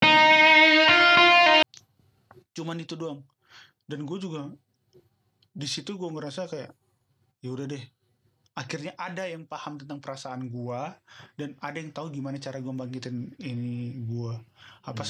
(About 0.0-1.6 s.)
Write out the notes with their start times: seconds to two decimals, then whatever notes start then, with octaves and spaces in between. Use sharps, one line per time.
0.03 D#4
0.88 F4
1.17 F4
1.46 D#4